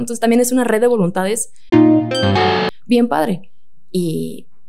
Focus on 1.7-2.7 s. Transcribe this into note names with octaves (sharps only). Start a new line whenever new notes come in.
A#2 D#4 F4
C4 G6
G2
F#3 F#4 A4 G#5